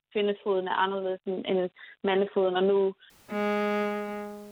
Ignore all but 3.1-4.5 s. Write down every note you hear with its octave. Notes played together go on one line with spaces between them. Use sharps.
G#3